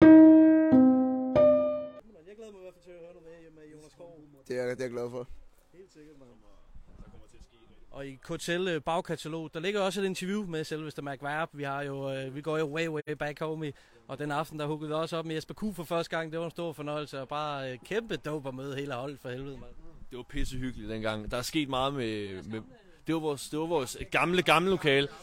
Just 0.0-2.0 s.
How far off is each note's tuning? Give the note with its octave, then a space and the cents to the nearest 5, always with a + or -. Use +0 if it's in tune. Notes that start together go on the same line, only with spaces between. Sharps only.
D#4 +30
C4 -20
D5 +30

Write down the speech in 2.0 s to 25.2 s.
Jeg glæder mig i hvert fald til at høre noget med, med Jonas Skov. Det er, jeg- det er jeg glad for. Helt sikkert, man. Og i KTL øh, bagkatalog, der ligger også et interview med selveste Mac Verb. Vi, har jo, øh, vi går jo way, way back, homie. Og den aften, der huggede vi også op med Jesper Q for første gang. Det var en stor fornøjelse. Og bare øh, kæmpe dope at møde hele holdet for helvede, mand. Det var pisse hyggeligt dengang. Der er sket meget med... med det var, vores, det var vores gamle, gamle lokale.